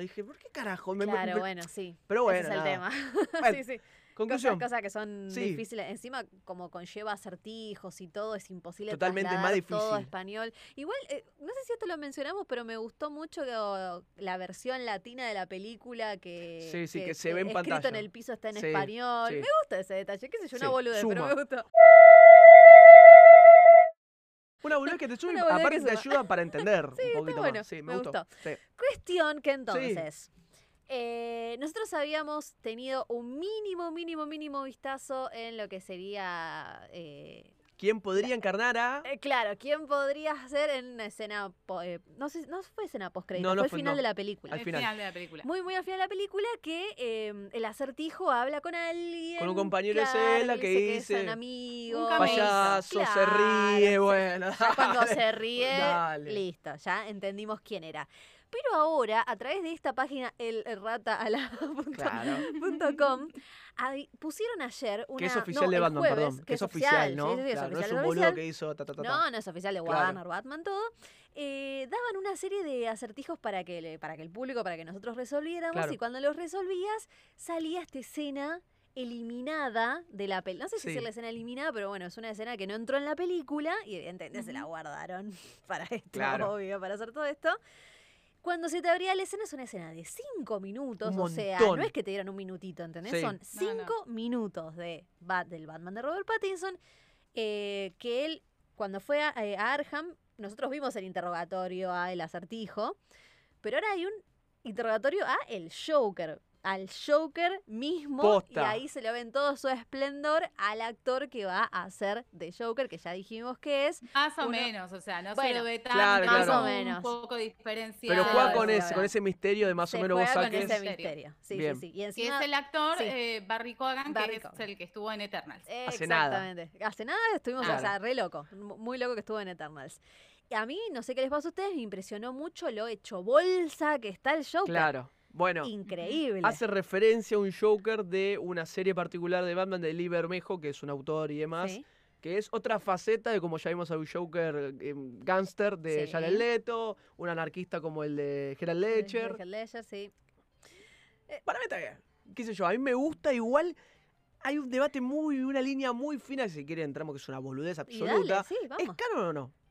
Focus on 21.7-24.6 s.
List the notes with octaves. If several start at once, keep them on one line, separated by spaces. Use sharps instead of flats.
E5 F5